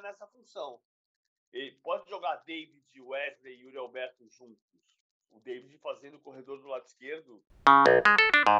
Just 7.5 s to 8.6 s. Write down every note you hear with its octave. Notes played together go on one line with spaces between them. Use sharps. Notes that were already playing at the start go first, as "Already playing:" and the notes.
C#3
B1
G#3
A4
D4
G#2